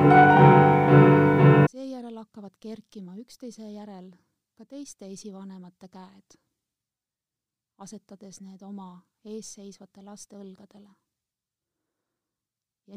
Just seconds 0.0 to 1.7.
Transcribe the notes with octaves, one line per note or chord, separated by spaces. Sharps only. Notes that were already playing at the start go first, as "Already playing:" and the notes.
Already playing: G2 D3 F#3 G5
F#5
A#5
G2 D3 F#3 G5
G2 D3 F#3
G2 D3 F#3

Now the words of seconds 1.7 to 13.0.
seejärel hakkavad kerkima üksteise järel ka teiste esivanemate käed, asetades need oma eesseisvate laste õlgadele. ja